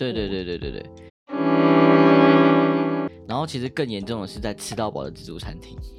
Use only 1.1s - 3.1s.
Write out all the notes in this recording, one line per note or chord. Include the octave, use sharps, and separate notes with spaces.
E3 G3 C#4 D4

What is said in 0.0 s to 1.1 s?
对对对对对对。